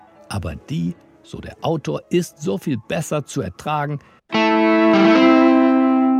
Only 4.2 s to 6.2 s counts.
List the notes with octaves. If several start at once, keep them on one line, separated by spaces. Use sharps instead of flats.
A3 E4
G3
A3
C4